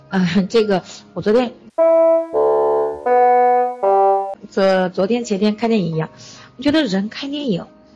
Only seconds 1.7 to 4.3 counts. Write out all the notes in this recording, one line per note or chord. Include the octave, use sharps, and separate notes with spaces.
E4
D2
B3
G3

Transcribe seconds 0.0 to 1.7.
嗯，这个我昨天